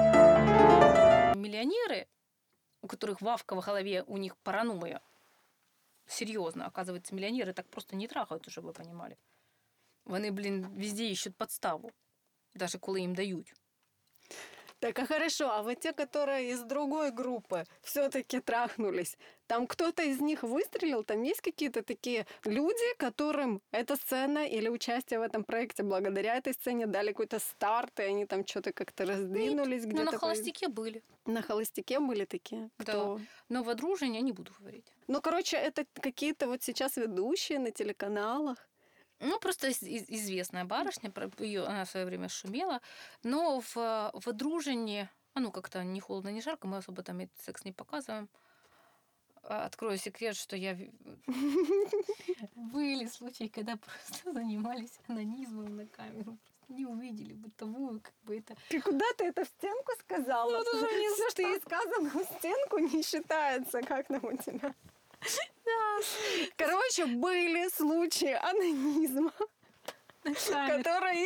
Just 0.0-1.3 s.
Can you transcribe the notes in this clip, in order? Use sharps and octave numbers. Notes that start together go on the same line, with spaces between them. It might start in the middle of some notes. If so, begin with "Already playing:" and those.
Already playing: D2 E5
D3 F3 E5
D2
G#4
A4
D3 F3 G#4
F4
C2 D5
E5
B2
F5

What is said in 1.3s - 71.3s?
миллионеры, у которых вавка в голове, у них паранойя. Серьезно, оказывается, миллионеры так просто не трахают, чтобы вы понимали. Вони, блін, везде ищут подставу, даже коли їм дають. Так, а хорошо, а вот те, которые из другой группы все-таки трахнулись, там кто-то из них выстрелил, там есть какие-то такие люди, которым эта сцена или участие в этом проекте благодаря этой сцене дали какой-то старт, и они там что-то как-то раздвинулись Ну, где-то. на по- холостяке были. На холостяке были такие? Кто? Но в одружении я не буду говорить. Ну, короче, это какие-то вот сейчас ведущие на телеканалах. Ну, просто из- из- известная барышня, ее она в свое время шумела, но в, в одружении, а ну как-то не холодно, не жарко, мы особо там этот секс не показываем. А, Открою секрет, что я... Были случаи, когда просто занимались анонизмом на камеру. Просто не увидели бытовую, как бы это... Ты куда ты это в стенку сказала? Ну, это же не Все, что ей сказано в стенку, не считается. Как там у тебя? Короче, были случаи анонизма, которые